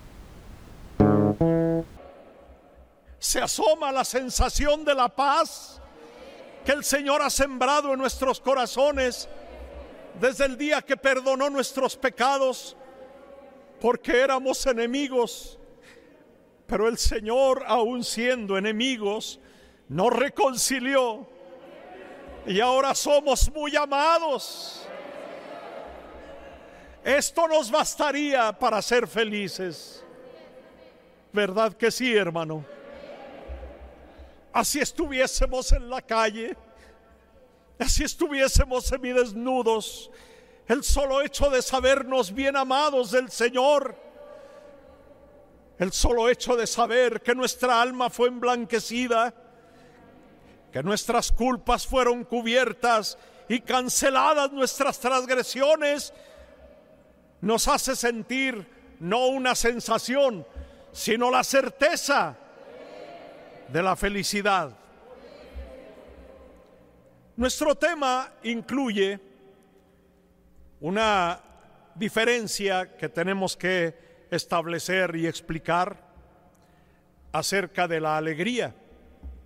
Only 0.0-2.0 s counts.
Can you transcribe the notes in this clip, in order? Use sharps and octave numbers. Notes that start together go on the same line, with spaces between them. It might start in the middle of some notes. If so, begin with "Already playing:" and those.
G#2 D3
E3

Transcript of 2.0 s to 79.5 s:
Se asoma la sensación de la paz que el Señor ha sembrado en nuestros corazones desde el día que perdonó nuestros pecados, porque éramos enemigos pero el Señor, aún siendo enemigos, nos reconcilió. Y ahora somos muy amados. Esto nos bastaría para ser felices. ¿Verdad que sí, hermano? Así estuviésemos en la calle, así estuviésemos semidesnudos, el solo hecho de sabernos bien amados del Señor el solo hecho de saber que nuestra alma fue emblanquecida, que nuestras culpas fueron cubiertas y canceladas nuestras transgresiones, nos hace sentir no una sensación, sino la certeza de la felicidad. Nuestro tema incluye una diferencia que tenemos que establecer y explicar acerca de la alegría.